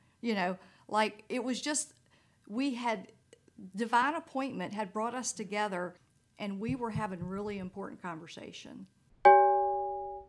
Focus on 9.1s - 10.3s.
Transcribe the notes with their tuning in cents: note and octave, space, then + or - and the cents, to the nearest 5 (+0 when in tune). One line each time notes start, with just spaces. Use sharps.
G4 -20 C#5 +45 G#5 -30